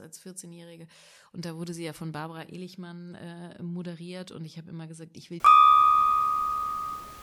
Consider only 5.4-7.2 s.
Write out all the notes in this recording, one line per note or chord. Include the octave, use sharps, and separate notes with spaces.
D6 D#6